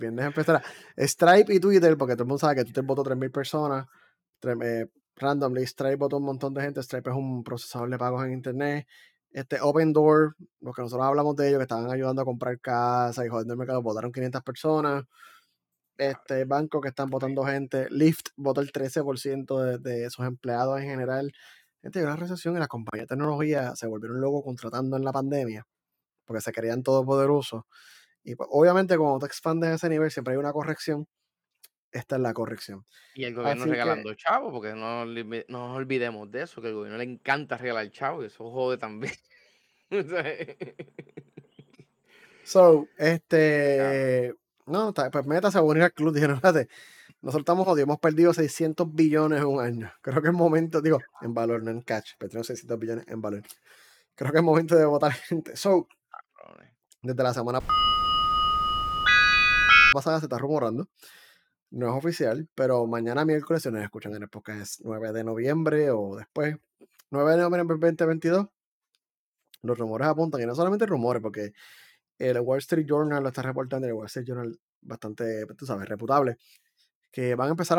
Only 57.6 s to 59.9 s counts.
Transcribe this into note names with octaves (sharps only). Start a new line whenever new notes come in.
D#6
F#6 G#6 B6 D#7
D#7
E6 F6 C#7 D#7 E7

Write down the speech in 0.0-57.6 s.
viernes empezará Stripe y Twitter, porque todo el mundo sabe que Twitter votó 3.000 personas. Eh, randomly, Stripe votó un montón de gente. Stripe es un procesador de pagos en Internet. Este Open Door, los que nosotros hablamos de ellos, que estaban ayudando a comprar casa y jodiendo el mercado, votaron 500 personas. Este banco que están votando gente. Lyft votó el 13% de, de sus empleados en general. Gente, hay recesión y las compañías de tecnología se volvieron locos contratando en la pandemia porque se creían todopoderosos. Y pues, obviamente, cuando te expandes a ese nivel, siempre hay una corrección. Esta es la corrección. Y el gobierno Así que- regalando chavo, porque no, no nos olvidemos de eso, que al gobierno le encanta regalar chavo y eso jode también. So, este. No, pues Meta se va a unir al club. Dijeron, espérate, nosotros estamos jodidos, hemos perdido 600 billones en un año. Creo que es momento, digo, en valor, no en cash, pero 600 billones en valor. Creo que es momento de votar gente. So. Desde la semana